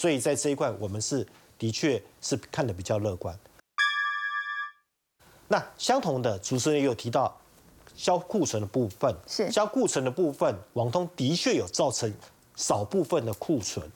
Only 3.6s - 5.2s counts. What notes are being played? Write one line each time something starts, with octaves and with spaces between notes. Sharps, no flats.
D6 G#6 A6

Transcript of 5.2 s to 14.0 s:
那相同的，主持人也有提到销库存的部分，是销库存的部分，网通的确有造成少部分的库存。